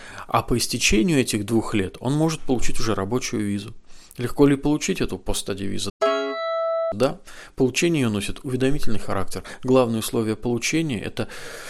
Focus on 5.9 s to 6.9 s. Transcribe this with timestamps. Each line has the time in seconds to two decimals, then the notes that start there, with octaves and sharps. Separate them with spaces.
6.01 C#4 G#4 E5